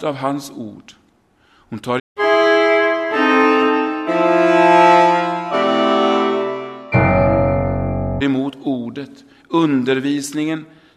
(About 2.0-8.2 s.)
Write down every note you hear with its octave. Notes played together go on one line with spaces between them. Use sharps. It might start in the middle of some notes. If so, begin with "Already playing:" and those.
E4 G#4 C6
C4 D#4 A4 A5
F3 E4
C3 A3 E4 F#4 D5 E5
F#1 B2 C7 D7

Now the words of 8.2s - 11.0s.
emot ordet, undervisningen